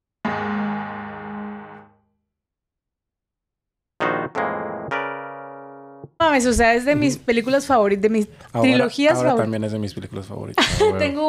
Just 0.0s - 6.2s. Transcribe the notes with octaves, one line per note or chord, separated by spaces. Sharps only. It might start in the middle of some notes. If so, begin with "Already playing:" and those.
D#2 G#2 G#3
A#1 D#3 G3 D#4 F#4 C5
F2 A2 D#3 E3 G#3 A#3
C#3 A#4 B4 D5